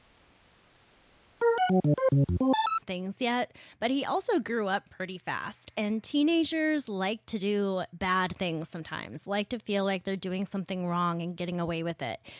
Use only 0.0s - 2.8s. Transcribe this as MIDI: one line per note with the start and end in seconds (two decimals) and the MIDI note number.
1.41 1.58 70
1.58 1.69 78
1.69 1.80 54
1.84 1.93 50
1.98 2.08 72
2.12 2.24 49
2.29 2.37 41
2.41 2.53 60
2.53 2.66 81
2.67 2.78 88